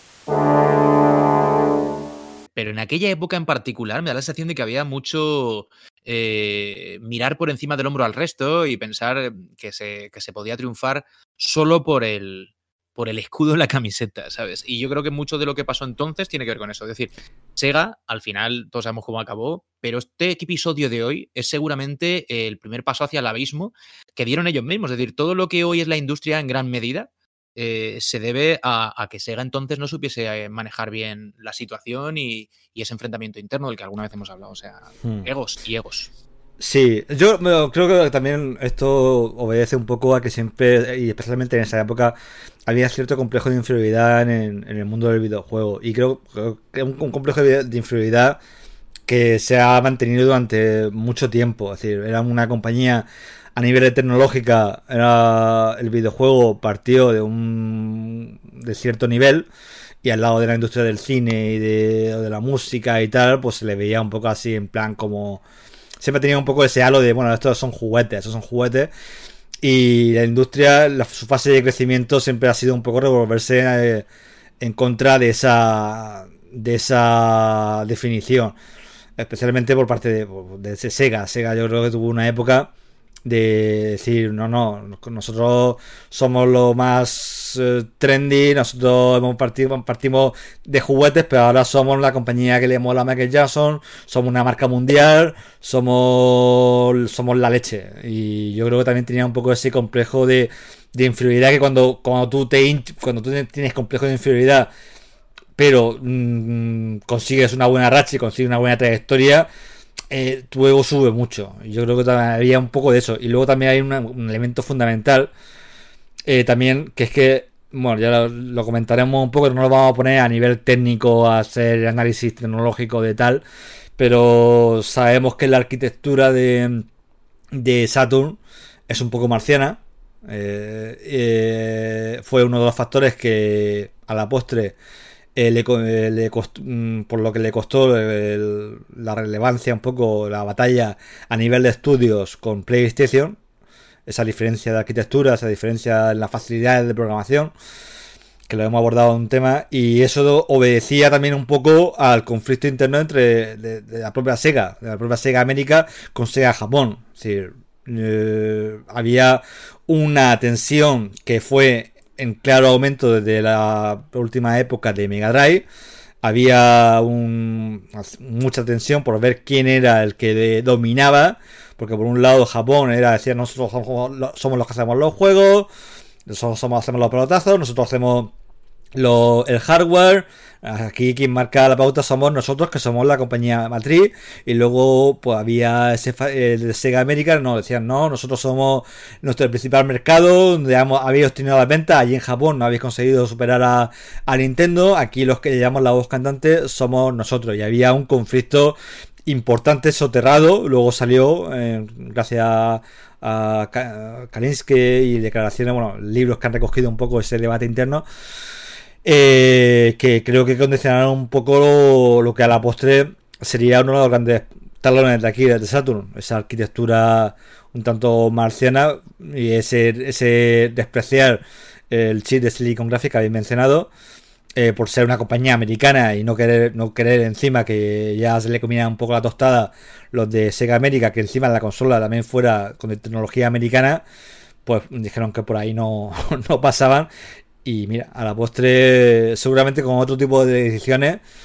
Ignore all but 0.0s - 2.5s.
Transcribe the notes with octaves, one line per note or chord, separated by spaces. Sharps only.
D2 D3 G#3 D4